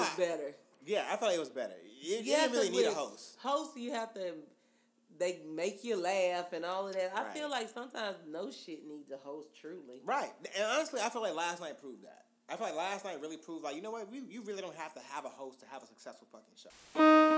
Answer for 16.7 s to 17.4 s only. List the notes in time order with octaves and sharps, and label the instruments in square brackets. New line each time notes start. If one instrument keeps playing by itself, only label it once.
[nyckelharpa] D#4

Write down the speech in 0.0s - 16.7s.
was better. Yeah, I thought it was better. You, you didn't really need a host. Host, you have to. They make you laugh and all of that. I Right. feel like sometimes no shit needs a host. Truly. Right. And honestly, I feel like last night proved that. I feel like last night really proved like, you know what, we, you really don't have to have a host to have a successful fucking show.